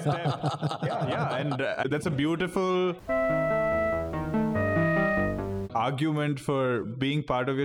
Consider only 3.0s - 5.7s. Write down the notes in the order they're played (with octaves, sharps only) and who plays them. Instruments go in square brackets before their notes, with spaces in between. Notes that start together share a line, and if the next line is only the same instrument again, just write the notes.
[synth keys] C4 [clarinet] E5
[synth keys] D#3
A3
E2
E2
D#3
A3
[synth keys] G2 [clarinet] D#5
[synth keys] E3
G3
G1
G2